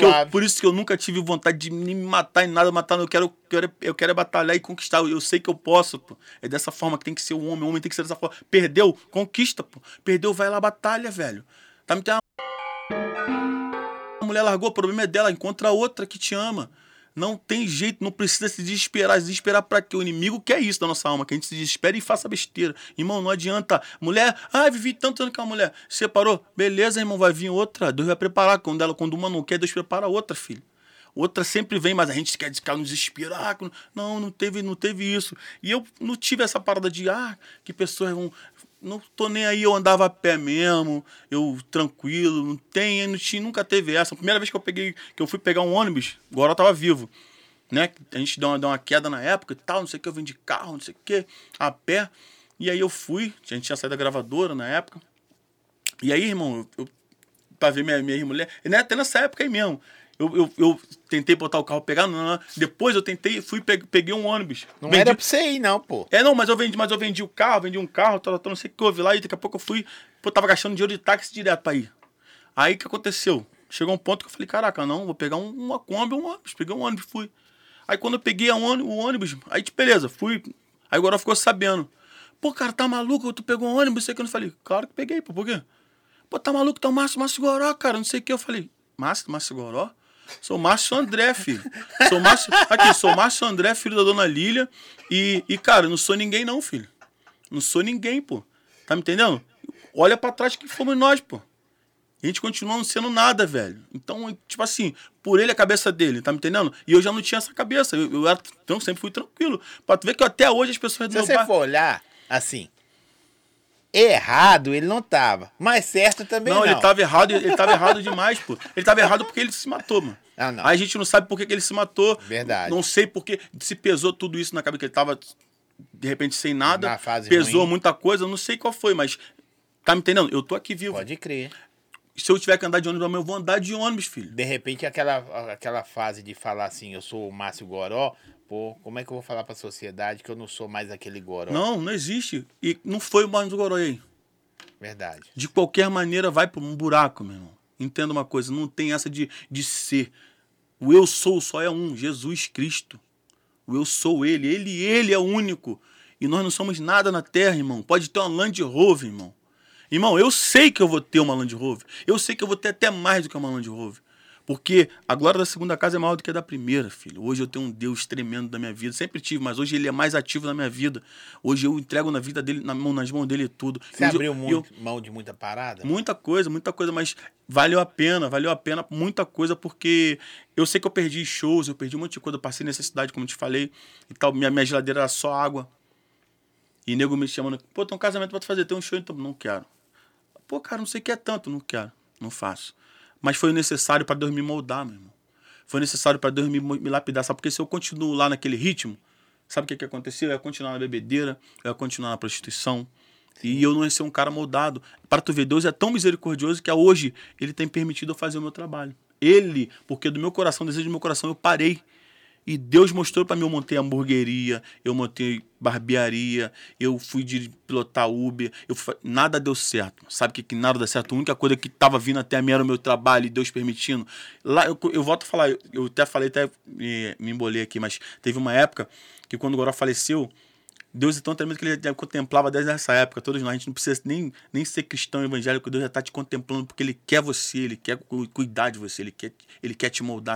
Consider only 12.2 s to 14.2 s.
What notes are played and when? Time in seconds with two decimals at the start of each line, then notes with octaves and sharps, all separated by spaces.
12.39 C5 G5 C6 D6
12.58 G#5 A5
12.90 G#3 F4 A4 D#5
13.15 F5 A5 D#6 F#6
13.28 C4 A#4 G5 B5
13.73 G#4 A#4 C5 A5